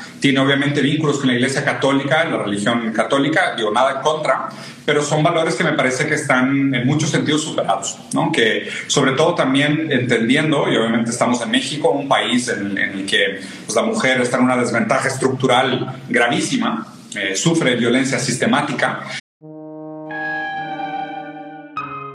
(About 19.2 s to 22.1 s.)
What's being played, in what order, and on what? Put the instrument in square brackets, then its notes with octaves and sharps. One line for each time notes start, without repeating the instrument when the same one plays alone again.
[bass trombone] D#3
[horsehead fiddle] G5 [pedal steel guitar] G#5
[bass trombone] D#3 [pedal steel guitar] D4
[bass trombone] C#3 [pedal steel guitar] C6 D#6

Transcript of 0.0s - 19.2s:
tiene obviamente vínculos con la Iglesia Católica, la religión católica, digo nada en contra, pero son valores que me parece que están en muchos sentidos superados, ¿no? que sobre todo también entendiendo, y obviamente estamos en México, un país en, el que pues, la mujer está en una desventaja estructural gravísima, eh, sufre violencia sistemática,